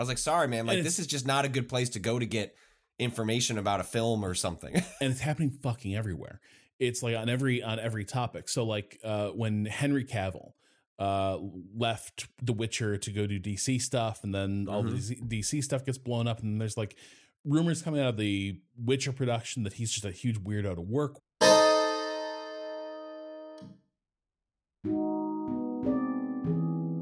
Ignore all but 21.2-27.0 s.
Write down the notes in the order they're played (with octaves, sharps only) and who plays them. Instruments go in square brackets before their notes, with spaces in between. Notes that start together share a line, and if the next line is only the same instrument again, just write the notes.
[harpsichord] D#4 A4 C5 D#5
[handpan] G#3 D#4 F#4
B3
C4 G#4 D5
E3 G#4